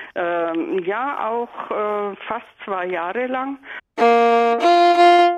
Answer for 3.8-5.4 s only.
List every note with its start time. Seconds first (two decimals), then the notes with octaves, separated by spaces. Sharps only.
3.98 A#3
4.61 F4
4.97 F4